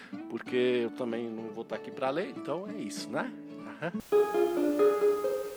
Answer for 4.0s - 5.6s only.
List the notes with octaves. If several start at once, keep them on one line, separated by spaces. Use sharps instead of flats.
G#4
F4
D4
G#4
G#4
C5